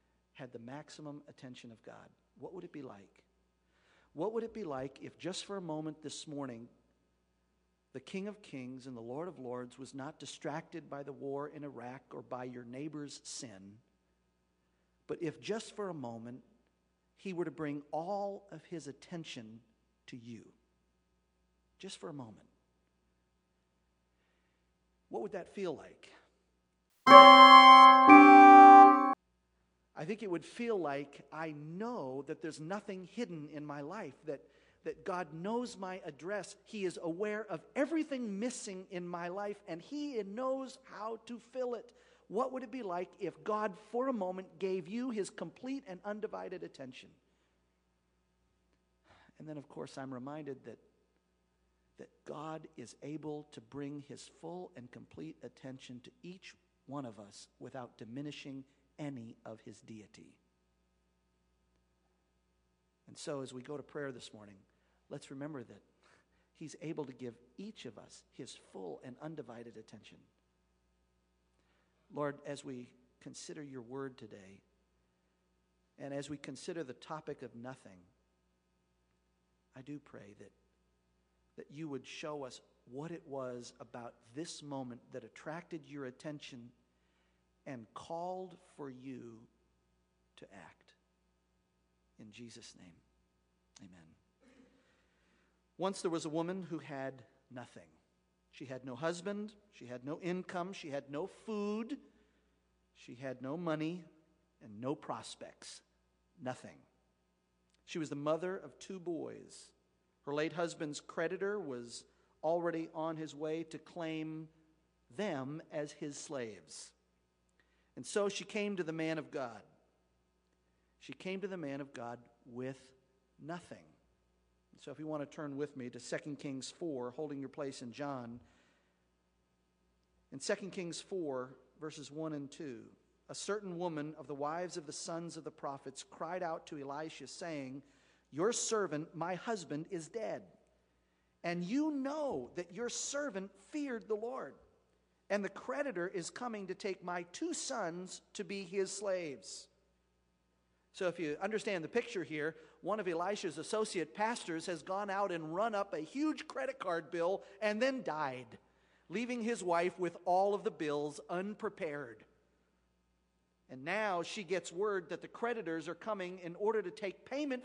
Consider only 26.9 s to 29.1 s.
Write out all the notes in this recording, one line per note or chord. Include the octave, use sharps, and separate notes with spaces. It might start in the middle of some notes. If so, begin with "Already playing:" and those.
C4 C#5 C6
D4 G4 G5 D7